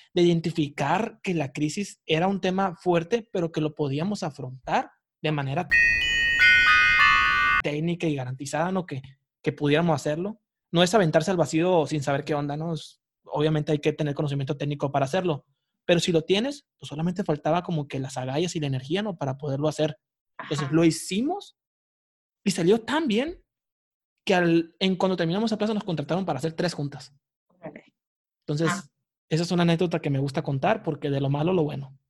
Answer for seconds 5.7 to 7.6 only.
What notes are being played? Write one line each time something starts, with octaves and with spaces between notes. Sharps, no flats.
A#6 B6 D#7 E7
F#7
F#6 A#6 C7 D7 D#7 G7
D#6 F#6 G6 A6 B6 D#7
C#6 D6 A6 B6 E7 F#7
A6